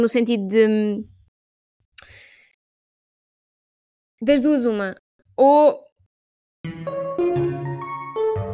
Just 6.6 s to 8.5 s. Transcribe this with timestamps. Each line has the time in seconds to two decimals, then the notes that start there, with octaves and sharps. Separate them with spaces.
6.64 E3
6.87 C#5
7.18 F4
7.36 C#3
7.65 A#5
7.82 C#6
8.16 A4
8.36 G2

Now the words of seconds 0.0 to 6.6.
no sentido de. Das duas, uma. Ou